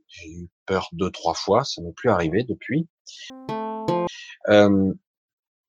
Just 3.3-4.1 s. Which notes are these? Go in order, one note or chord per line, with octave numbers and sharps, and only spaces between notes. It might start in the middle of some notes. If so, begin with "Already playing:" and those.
Already playing: C4
A3
F3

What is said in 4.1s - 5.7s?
Euh,